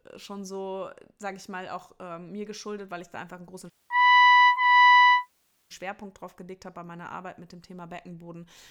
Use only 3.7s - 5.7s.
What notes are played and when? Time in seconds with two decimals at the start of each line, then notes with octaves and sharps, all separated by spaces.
3.93 B5
4.58 B5